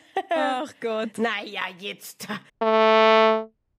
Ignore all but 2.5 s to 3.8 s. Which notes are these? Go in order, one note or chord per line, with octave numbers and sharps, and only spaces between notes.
A3